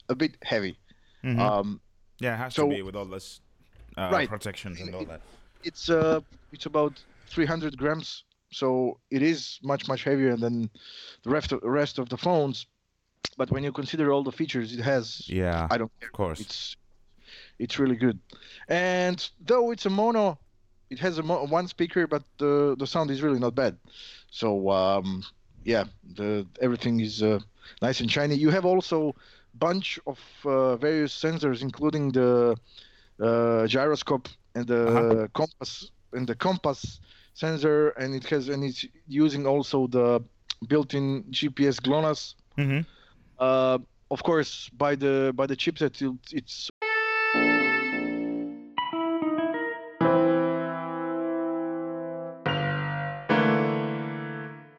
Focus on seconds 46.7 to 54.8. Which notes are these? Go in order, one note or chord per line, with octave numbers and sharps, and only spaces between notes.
A4
A#1
C3
A#1
B5
E4
D#4
E4
A#4
E3 C4
G1 F7
D3 E3 A3 A#3